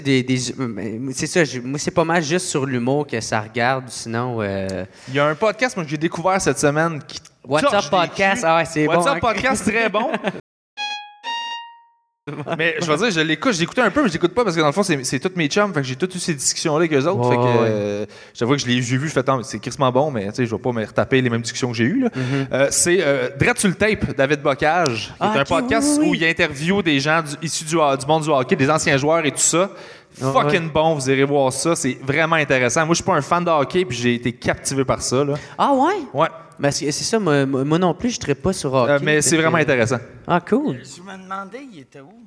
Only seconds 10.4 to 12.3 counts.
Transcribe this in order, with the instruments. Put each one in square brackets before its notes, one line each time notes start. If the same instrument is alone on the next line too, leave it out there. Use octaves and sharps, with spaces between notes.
[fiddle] G#5
A#5